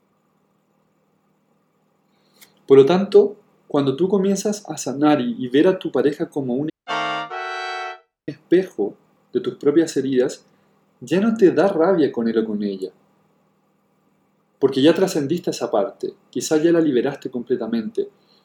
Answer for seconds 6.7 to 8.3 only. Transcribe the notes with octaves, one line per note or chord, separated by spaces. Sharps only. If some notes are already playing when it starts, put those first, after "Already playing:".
D#3 A3 C4 D5 F5 A#5
F#4 A4 A#4 E5 F#5 G5